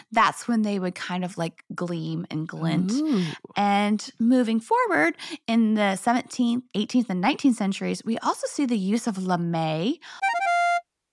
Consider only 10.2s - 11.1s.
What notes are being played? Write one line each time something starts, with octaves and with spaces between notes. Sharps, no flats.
G5
A#5
F5
G5
F5